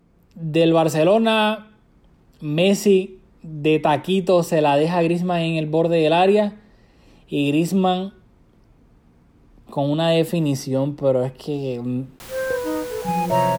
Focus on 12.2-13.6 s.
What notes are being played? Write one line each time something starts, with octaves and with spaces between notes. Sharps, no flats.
C5
B4
D#4
A4
F3 F#3 G#5
C3 C#5 E5 A#5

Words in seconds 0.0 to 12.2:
del Barcelona. Messi de taquito se la deja a Griezmann en el borde del área. Y Griezmann con una definición, pero es que, mm,